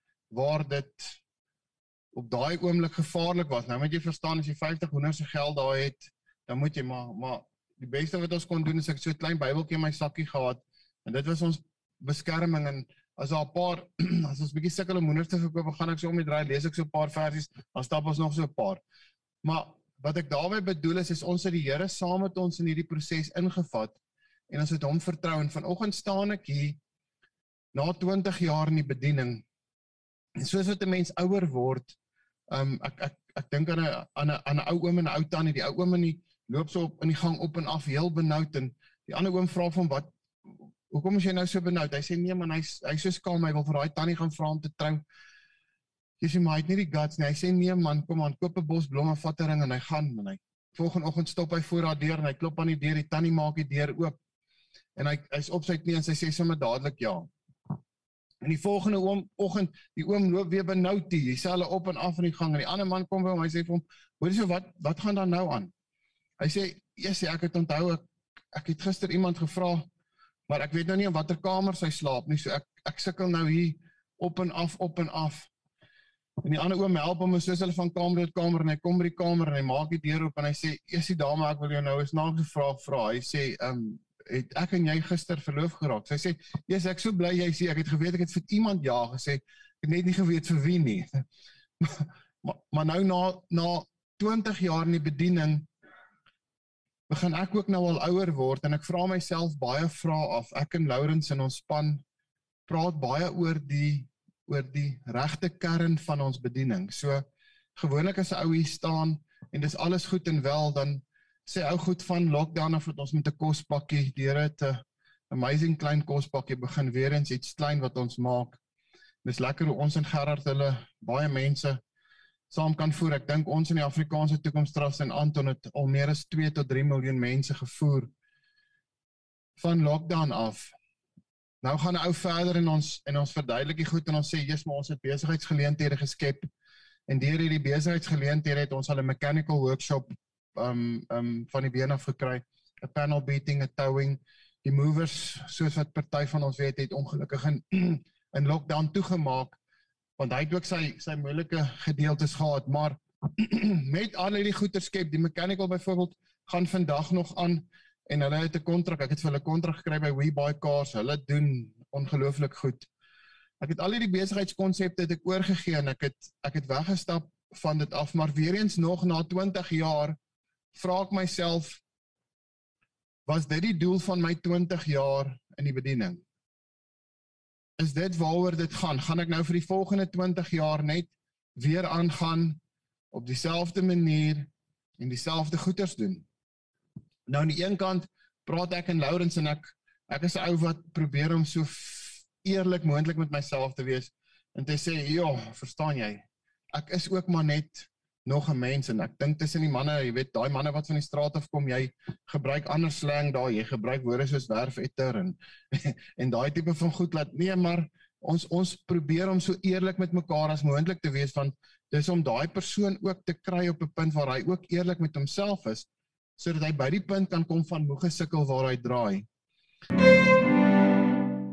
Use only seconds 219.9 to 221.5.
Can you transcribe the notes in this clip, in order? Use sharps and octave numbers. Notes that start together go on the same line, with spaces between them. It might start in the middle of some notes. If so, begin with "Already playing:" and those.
Already playing: D2 C3 F#3
C5
C3 G3 B3 D4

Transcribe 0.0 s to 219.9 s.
waar dit op daai oomblik gevaarlik was. Nou moet jy verstaan as jy 50 honderd se geld daar het, dan moet jy maar maar die beste wat ons kon doen is ek so 'n klein Bybeltjie in my sakkie gehad en dit was ons beskerming en as daar 'n paar as ons bietjie sukkel om honderd te verkoop, gaan ek so om die draai lees ek so 'n paar versies, dan stap ons nog so 'n paar. Maar wat ek daarmee bedoel is is ons het die Here saam met ons in hierdie proses ingevat en ons het hom vertrou en vanoggend staan ek hier na 20 jaar in die bediening En soos wat 'n mens ouer word, um ek ek ek dink aan 'n aan 'n aan 'n ou oom en 'n ou tannie, die ou oom in die loop so op in die gang op en af heel benoud en die ander oom vra van wat hoekom is jy nou so benoud? Hy sê nee man, hy's hy's so skaam, hy wil vir daai tannie gaan vra om te trou. Jy sê maar hy het nie die guts nie. Hy sê nee man, kom aan, koop 'n bos blomme, vat 'n ring en hy gaan en hy volgende oggend stop hy voor haar deur en hy klop aan die deur, die tannie maak die deur oop. En hy hy's op sy knie en sy sê sommer dadelik ja. En die volgende oom oggend, die oom loop weer benoud hier, dieselfde op en af in die gang en die ander man kom by hom, hy sê vir hom, "Hoor jy so wat wat gaan daar nou aan?" Hy sê, "Eers ek het onthou ek ek het gister iemand gevra, maar ek weet nou nie in watter kamer sy slaap nie, so ek ek sukkel nou hier op en af op en af." En die ander oom help hom soos hulle van kamer tot kamer en hy kom by die kamer en hy maak die deur oop en hy sê, "Eers die dame, ek wil jou nou eens nagevra vra." Hy sê, "Ehm um, het ek en jy gister verloof geraak. Sy sê, "Jesus, ek so bly jy sê ek het geweet ek het vir iemand ja gesê. Ek het net nie geweet vir wie nie." maar maar nou na na 20 jaar in die bediening begin ek ook nou al ouer word en ek vra myself baie vrae af. Ek en Lourens in ons span praat baie oor die oor die regte kern van ons bediening. So gewoonlik as 'n ou hier staan en dis alles goed en wel dan sê ou goed van lockdown af dat ons met 'n kospakkie deur het 'n amazing klein kospakkie begin weer eens iets klein wat ons maak. Dis lekker hoe ons en Gerard hulle baie mense saam kan voer. Ek dink ons in die Afrikaanse Toekomstras en Anton het al meer as 2 tot 3 miljoen mense gevoer van lockdown af. Nou gaan 'n ou verder in ons en ons verduidelik die goed en ons sê jy's maar ons het besigheidsgeleenthede geskep en deur hierdie besigheidsgeleenthede het ons al 'n mechanical workshop um um van die been af gekry, 'n panel beating, 'n towing, die movers soos wat party van ons weet het ongelukkig in in lockdown toegemaak want hy het ook sy sy moeilike gedeeltes gehad, maar met al hierdie goeder skep, die mechanical byvoorbeeld gaan vandag nog aan en hulle het 'n kontrak, ek het vir hulle kontrak gekry by We Buy Cars. Hulle doen ongelooflik goed. Ek het al hierdie besigheidskonsepte het ek oorgegee en ek het ek het weggestap van dit af, maar weer eens nog na 20 jaar vra ek myself was dit die doel van my 20 jaar in die bediening? Is dit waaroor dit gaan? Gaan ek nou vir die volgende 20 jaar net weer aangaan op dieselfde manier en dieselfde goeders doen? Nou aan die een kant praat ek en Lourens en ek ek is 'n ou wat probeer om so eerlik moontlik met myself te wees en te sê, "Ja, verstaan jy? Ek is ook maar net nog 'n mens en ek dink tussen die manne, jy weet, daai manne wat van die straat af kom, jy gebruik ander slang daar, jy gebruik woorde soos werfetter en en daai tipe van goed laat nee, maar ons ons probeer om so eerlik met mekaar as moontlik te wees van dis om daai persoon ook te kry op 'n punt waar hy ook eerlik met homself is sodat hy by die punt kan kom van moeg gesukkel waar hy draai.